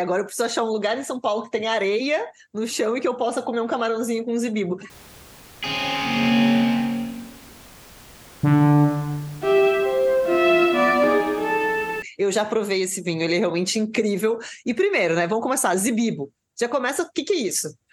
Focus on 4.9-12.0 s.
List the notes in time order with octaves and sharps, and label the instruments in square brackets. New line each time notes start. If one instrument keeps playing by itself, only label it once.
[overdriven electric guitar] C4 G#4 [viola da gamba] C#4
[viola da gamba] C#3 F#3 A#3
[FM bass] D3
[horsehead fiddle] G4 E5
C5
F4 E5
B3 D5
D#4 G#4
A4 A5